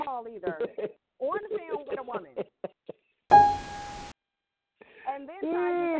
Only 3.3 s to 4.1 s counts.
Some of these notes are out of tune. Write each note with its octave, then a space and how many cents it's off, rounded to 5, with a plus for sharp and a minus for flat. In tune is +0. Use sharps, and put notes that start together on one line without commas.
G#5 -20